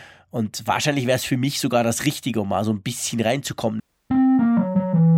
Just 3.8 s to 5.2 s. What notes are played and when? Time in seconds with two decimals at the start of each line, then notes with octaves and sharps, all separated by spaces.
4.11 C4
4.39 A#3
4.57 F#3
4.76 F#3
4.94 E3